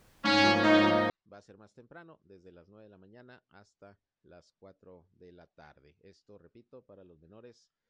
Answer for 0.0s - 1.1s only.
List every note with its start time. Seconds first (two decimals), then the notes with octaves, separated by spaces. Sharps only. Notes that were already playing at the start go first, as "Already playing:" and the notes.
0.24 G#2 C#4
0.44 F3 A#3
0.63 G#2 D#4
0.82 F3 A#3